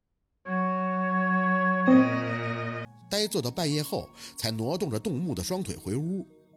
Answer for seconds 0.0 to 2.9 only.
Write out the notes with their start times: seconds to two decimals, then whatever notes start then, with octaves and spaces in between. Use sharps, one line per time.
0.46 F#3 C#5
1.87 A#2 C4 D#5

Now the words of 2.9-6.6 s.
呆坐到半夜后，才挪动着动木的双腿回屋。